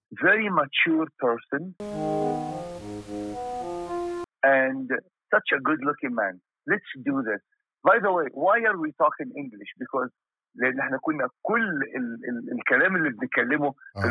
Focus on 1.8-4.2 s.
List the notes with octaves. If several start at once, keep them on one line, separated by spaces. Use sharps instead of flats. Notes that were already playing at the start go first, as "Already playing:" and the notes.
Already playing: G#3
D#3
B3
F3
G#2
G#2
B3
F3
F4